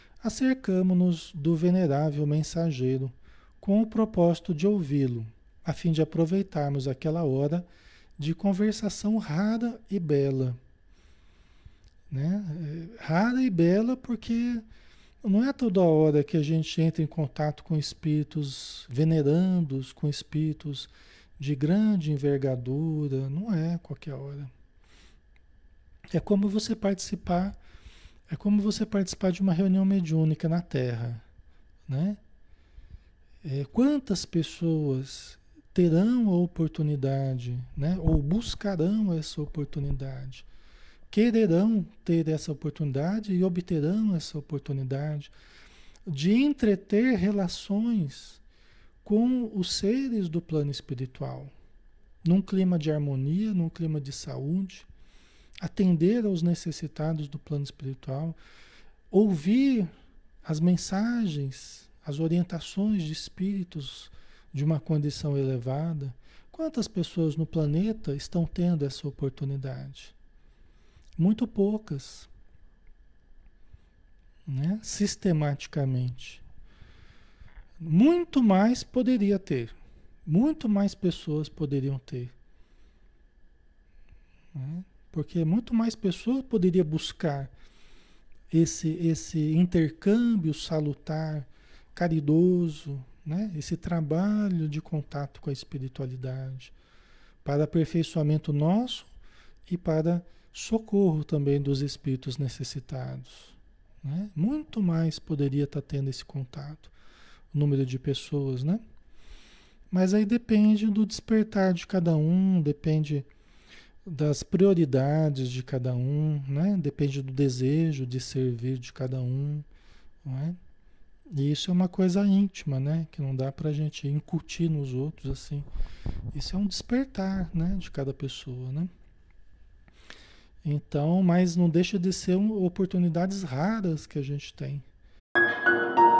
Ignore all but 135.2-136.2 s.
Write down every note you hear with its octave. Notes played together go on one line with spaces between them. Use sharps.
G#6
F#6
A#5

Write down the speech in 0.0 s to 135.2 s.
acercamo-nos do venerável mensageiro com o propósito de ouvi-lo, a fim de aproveitarmos aquela hora de conversação rara e bela. Né? É, rara e bela porque não é toda hora que a gente entra em contato com espíritos venerandos, com espíritos de grande envergadura, não é qualquer hora. É como você participar, é como você participar de uma reunião mediúnica na Terra, né? É, quantas pessoas terão a oportunidade, né? Ou buscarão essa oportunidade, quererão ter essa oportunidade e obterão essa oportunidade de entreter relações com os seres do plano espiritual, num clima de harmonia, num clima de saúde, atender aos necessitados do plano espiritual, ouvir as mensagens, as orientações de espíritos de uma condição elevada. Quantas pessoas no planeta estão tendo essa oportunidade? Muito poucas. Né? Sistematicamente. Muito mais poderia ter. Muito mais pessoas poderiam ter. Né? Porque muito mais pessoas poderiam buscar esse, esse intercâmbio salutar, caridoso, né? esse trabalho de contato com a espiritualidade, para aperfeiçoamento nosso e para socorro também dos espíritos necessitados. Né? Muito mais poderia estar tendo esse contato número de pessoas, né? Mas aí depende do despertar de cada um, depende das prioridades de cada um, né? Depende do desejo de servir de cada um, não é? E isso é uma coisa íntima, né? Que não dá para a gente incutir nos outros assim. Isso é um despertar, né? De cada pessoa, né? Então, mas não deixa de ser um, oportunidades raras que a gente tem,